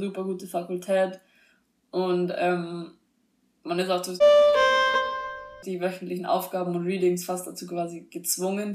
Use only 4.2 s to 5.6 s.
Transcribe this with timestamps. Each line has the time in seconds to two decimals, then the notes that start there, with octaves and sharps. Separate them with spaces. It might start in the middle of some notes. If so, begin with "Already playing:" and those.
Already playing: D5
4.56 C5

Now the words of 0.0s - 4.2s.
super gute Fakultät und ähm, man ist auch durch